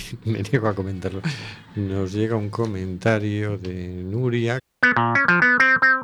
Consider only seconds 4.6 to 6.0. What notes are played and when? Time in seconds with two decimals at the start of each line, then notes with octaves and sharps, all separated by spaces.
4.83 B3
4.96 A#2
5.15 C#4
5.28 F3
5.42 B3
5.60 C4
5.82 C4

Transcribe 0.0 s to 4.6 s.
me niego a comentarlo. Nos llega un comentario de Nuria